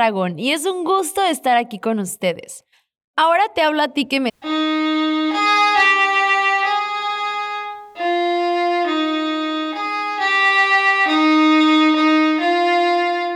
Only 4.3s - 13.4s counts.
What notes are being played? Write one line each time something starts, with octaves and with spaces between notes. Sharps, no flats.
D#4
G#4
G4
G#4
F4
D#4
G#4
G4
D#4
D#4
F4